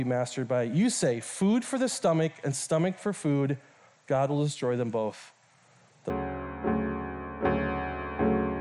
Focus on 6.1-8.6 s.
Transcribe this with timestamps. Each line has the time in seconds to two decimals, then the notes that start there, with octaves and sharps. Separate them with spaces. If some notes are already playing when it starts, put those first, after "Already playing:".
Already playing: D2 C#3 F#3 A3
6.62 D2 C#3 F#3 A3
7.41 D2 C#3 F#3 A3
8.19 D2 C#3 F#3 A3